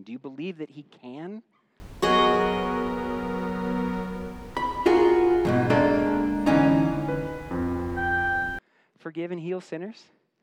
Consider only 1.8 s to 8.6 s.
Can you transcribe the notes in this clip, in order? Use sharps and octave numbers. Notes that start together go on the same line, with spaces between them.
F#3 B3 F#4 G#4 A#4 D#5
B5
F4 F#4 G#4 A#4
E2 G#2 B2
G#3 A#3 D4 A4 A#5
D3 E3 C#4 D#4
B4
F2 C4
G5